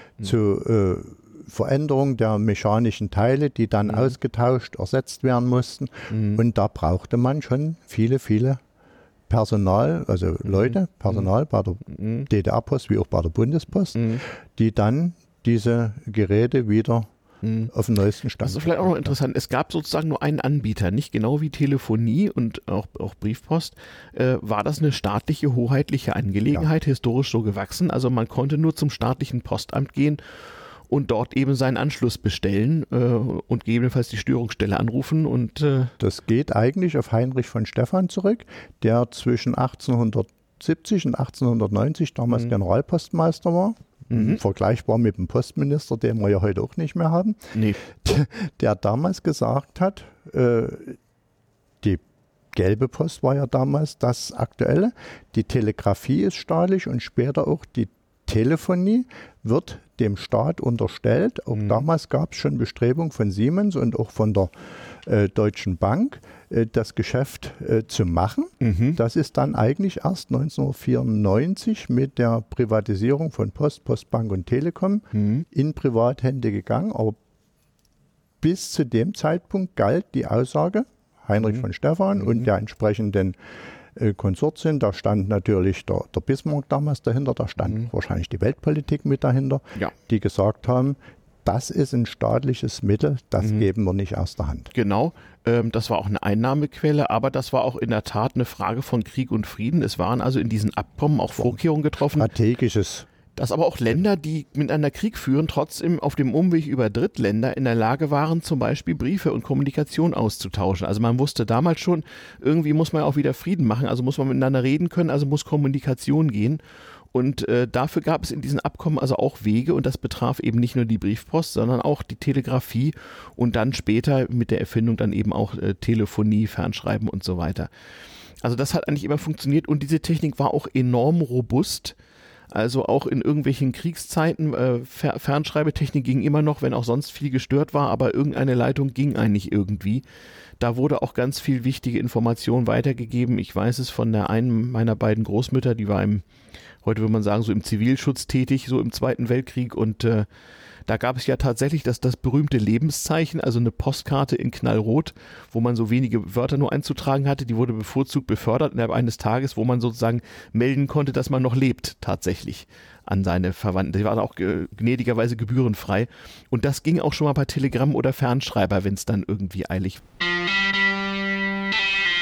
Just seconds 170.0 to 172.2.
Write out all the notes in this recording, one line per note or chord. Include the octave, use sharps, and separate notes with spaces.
F3
G3
G3
A3
G3
F3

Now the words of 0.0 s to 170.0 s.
mhm. zu äh, Veränderung der mechanischen Teile, die dann mhm. ausgetauscht, ersetzt werden mussten. Mhm. Und da brauchte man schon viele, viele Personal, also mhm. Leute, Personal bei der mhm. DDR-Post wie auch bei der Bundespost, mhm. die dann diese Geräte wieder mhm. auf dem neuesten Stand. Das ist vielleicht auch noch interessant. Es gab sozusagen nur einen Anbieter, nicht genau wie Telefonie und auch, auch Briefpost. Äh, war das eine staatliche, hoheitliche Angelegenheit, ja. historisch so gewachsen? Also man konnte nur zum staatlichen Postamt gehen und dort eben seinen Anschluss bestellen äh, und gegebenenfalls die Störungsstelle anrufen. Und, äh das geht eigentlich auf Heinrich von Stephan zurück, der zwischen 1870 und 1890 damals mhm. Generalpostmeister war. Mhm. Vergleichbar mit dem Postminister, den wir ja heute auch nicht mehr haben. Nee. Der, der damals gesagt hat, äh, die gelbe Post war ja damals das Aktuelle. Die Telegrafie ist staatlich und später auch die Telefonie wird dem Staat unterstellt. Auch mhm. damals gab es schon Bestrebungen von Siemens und auch von der äh, Deutschen Bank, äh, das Geschäft äh, zu machen. Mhm. Das ist dann eigentlich erst 1994 mit der Privatisierung von Post, Postbank und Telekom mhm. in Privathände gegangen. Aber bis zu dem Zeitpunkt galt die Aussage Heinrich mhm. von Stephan und mhm. der entsprechenden äh, Konsortien. Da stand natürlich der, der, Bismarck damals dahinter, da stand mhm. wahrscheinlich die Weltpolitik mit dahinter, ja. die gesagt haben, das ist ein staatliches Mittel, das mhm. geben wir nicht aus der Hand. Genau, ähm, das war auch eine Einnahmequelle, aber das war auch in der Tat eine Frage von Krieg und Frieden. Es waren also in diesen Abkommen auch Vorkehrungen getroffen. Strategisches dass aber auch Länder, die miteinander Krieg führen, trotzdem auf dem Umweg über Drittländer in der Lage waren, zum Beispiel Briefe und Kommunikation auszutauschen. Also man wusste damals schon, irgendwie muss man auch wieder Frieden machen, also muss man miteinander reden können, also muss Kommunikation gehen. Und äh, dafür gab es in diesen Abkommen also auch Wege und das betraf eben nicht nur die Briefpost, sondern auch die Telegrafie und dann später mit der Erfindung dann eben auch äh, Telefonie, Fernschreiben und so weiter. Also das hat eigentlich immer funktioniert und diese Technik war auch enorm robust. Also auch in irgendwelchen Kriegszeiten, äh, Fer Fernschreibetechnik ging immer noch, wenn auch sonst viel gestört war, aber irgendeine Leitung ging eigentlich irgendwie. Da wurde auch ganz viel wichtige Information weitergegeben. Ich weiß es von der einen meiner beiden Großmütter, die war im, heute würde man sagen, so im Zivilschutz tätig, so im Zweiten Weltkrieg und äh, da gab es ja tatsächlich das, das berühmte Lebenszeichen, also eine Postkarte in Knallrot, wo man so wenige Wörter nur einzutragen hatte. Die wurde bevorzugt befördert innerhalb eines Tages, wo man sozusagen melden konnte, dass man noch lebt, tatsächlich an seine Verwandten. Die waren auch gnädigerweise gebührenfrei. Und das ging auch schon mal bei Telegramm oder Fernschreiber, wenn es dann irgendwie eilig